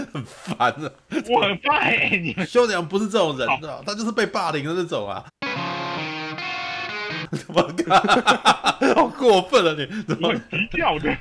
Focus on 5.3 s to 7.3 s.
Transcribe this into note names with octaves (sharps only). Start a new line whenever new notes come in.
C#4 B4
C#3 F3
D#3
F4 F#4
G#3
E3 D#4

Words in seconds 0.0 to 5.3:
很烦啊！我很怕哎，你修娘不是这种人的，他就是被霸凌的那种啊！